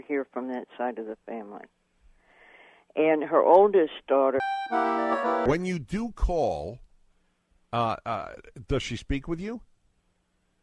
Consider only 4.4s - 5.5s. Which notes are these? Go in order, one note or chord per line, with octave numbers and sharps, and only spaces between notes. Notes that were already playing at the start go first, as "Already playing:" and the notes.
Already playing: G5
A#3 E4 G4 F#5
E5
D5
C#5
A#3 E4 G4 B4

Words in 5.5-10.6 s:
When you do call, uh, uh, does she speak with you?